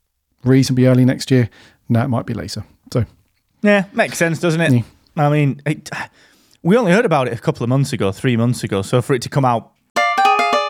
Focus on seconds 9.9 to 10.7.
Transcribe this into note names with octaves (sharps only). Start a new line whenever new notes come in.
D5 F5
G5
G#4
F5
D5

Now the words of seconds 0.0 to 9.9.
reasonably early next year. Now it might be later. So Yeah, makes sense, doesn't it? Yeah. I mean, it, we only heard about it a couple of months ago, three months ago. So for it to come out